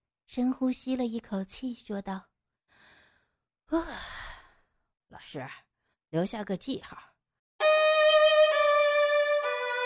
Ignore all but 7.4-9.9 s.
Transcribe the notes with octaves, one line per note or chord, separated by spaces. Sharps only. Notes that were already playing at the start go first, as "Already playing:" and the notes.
D#5
D5
B4